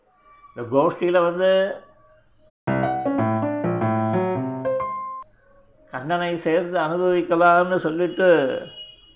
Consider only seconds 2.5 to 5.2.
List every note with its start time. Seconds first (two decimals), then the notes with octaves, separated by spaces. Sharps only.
2.67 C2
2.83 F#5
3.06 C#4
3.18 A2
3.42 D4
3.64 A#1
3.81 A2
4.13 F#3
4.35 C3
4.65 C5
4.80 C6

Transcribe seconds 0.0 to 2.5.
இந்த கோஷ்டியில் வந்து